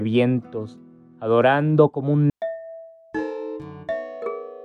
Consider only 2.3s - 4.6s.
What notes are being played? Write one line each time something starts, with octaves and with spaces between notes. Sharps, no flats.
E5
D#4 A4 A#4 C5
F#2 D3
B3 C#5 E5
G#4 A#4